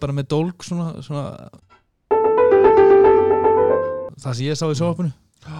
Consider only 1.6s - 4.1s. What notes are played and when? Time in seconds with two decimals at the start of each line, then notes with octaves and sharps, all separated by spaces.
2.11 A4
2.24 A4
2.37 B4
2.51 G4
2.64 A4
2.77 G4
2.90 G4
3.04 A4
3.17 G4
3.30 A4
3.44 A4
3.57 B4
3.70 C5